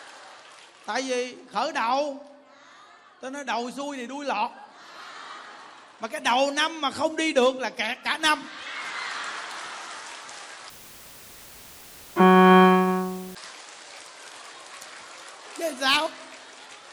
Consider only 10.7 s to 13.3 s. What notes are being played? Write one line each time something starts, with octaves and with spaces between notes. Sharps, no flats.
F#3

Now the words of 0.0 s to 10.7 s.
Tại vì khởi đầu tôi nói đầu xuôi thì đuôi lọt. Mà cái đầu năm mà không đi được là kẹt cả năm.